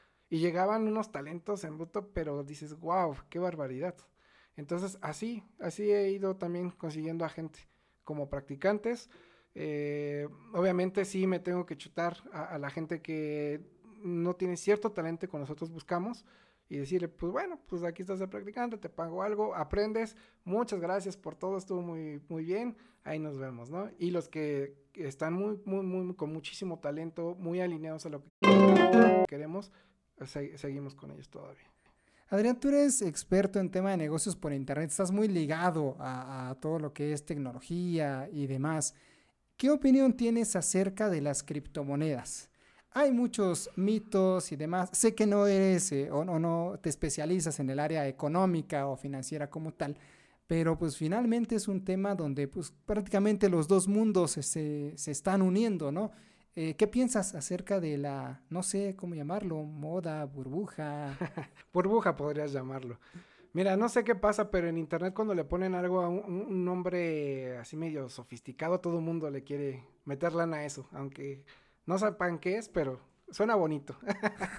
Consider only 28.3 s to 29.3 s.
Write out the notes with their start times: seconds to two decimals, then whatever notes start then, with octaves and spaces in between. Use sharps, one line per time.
28.43 G3 C5
28.51 C#5
28.59 C5
28.68 F#4
28.76 F#3 F4
28.93 A#3
29.02 G#3